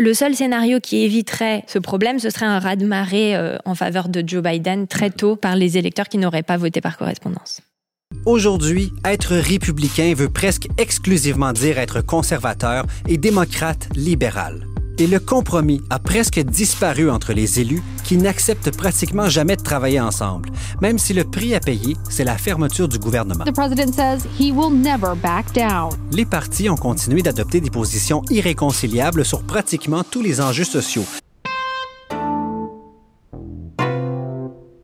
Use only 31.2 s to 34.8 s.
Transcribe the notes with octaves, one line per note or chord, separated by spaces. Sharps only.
C5
E2 A3 D4
E1
C3 F4 F#4 B4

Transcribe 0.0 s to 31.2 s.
Le seul scénario qui éviterait ce problème, ce serait un raz-de-marée en faveur de Joe Biden très tôt par les électeurs qui n'auraient pas voté par correspondance. Aujourd'hui, être républicain veut presque exclusivement dire être conservateur et démocrate libéral. Et le compromis a presque disparu entre les élus qui n'acceptent pratiquement jamais de travailler ensemble, même si le prix à payer, c'est la fermeture du gouvernement. Les partis ont continué d'adopter des positions irréconciliables sur pratiquement tous les enjeux sociaux.